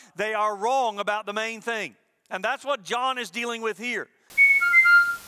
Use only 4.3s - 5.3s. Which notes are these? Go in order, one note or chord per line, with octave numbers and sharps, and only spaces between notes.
C#7
C#7
F6
C7
F6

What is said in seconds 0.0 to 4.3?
They are wrong about the main thing. And that's what John is dealing with here.